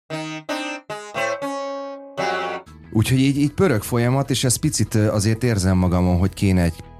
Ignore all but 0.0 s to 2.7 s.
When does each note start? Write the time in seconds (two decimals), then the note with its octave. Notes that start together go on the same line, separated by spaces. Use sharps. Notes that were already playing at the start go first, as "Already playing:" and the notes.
0.10 D#3 D#4
0.49 C4 D4 D#4
0.90 G#3
1.14 A2 A3 C5
1.42 C#4
2.17 F2 F#3 G3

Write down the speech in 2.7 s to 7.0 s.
Úgyhogy így, így pörög folyamat, és ez picit azért érzem magamon, hogy kéne egy